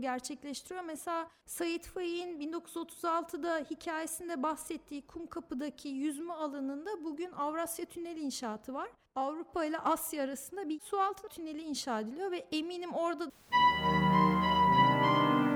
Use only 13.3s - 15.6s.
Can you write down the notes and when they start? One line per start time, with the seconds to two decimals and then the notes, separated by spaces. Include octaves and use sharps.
13.52 D#2 D#3 F#3 B5
13.83 B5
14.12 C6
14.43 B5
14.72 C3 D#3 G3 B3 D4 B5
15.02 C6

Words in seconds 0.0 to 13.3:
gerçekleştiriyor. Mesela Sait Faik'in 1936'da hikayesinde bahsettiği Kumkapı'daki yüzme alanında bugün Avrasya Tüneli inşaatı var. Avrupa ile Asya arasında bir su altı tüneli inşa ediliyor ve eminim orada